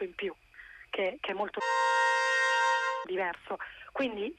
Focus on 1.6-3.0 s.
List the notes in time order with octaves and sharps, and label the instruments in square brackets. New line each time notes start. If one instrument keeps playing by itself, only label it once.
[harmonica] A#4 C5 A#5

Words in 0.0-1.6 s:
in più. Che, che, è molto